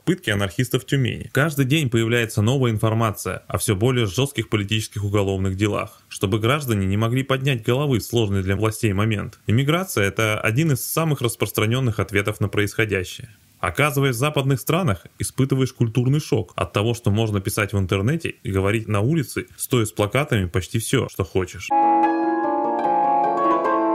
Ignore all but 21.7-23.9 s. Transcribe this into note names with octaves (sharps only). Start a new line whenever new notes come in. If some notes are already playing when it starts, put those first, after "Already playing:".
Already playing: C#4 E4 G#5
A#3
A#3 G#5
F4
D4
A#3
G5
F3 G#5
C#4
A3 G5
C#5
E4
B4
A3 C5